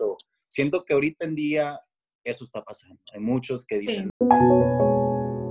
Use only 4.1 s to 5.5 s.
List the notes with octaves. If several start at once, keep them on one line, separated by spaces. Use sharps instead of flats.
B3
G#5
B2 A5
C#5
B2 B4
G#3 C#5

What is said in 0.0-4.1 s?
O siento que ahorita en día eso está pasando. Hay muchos que dicen, Sí.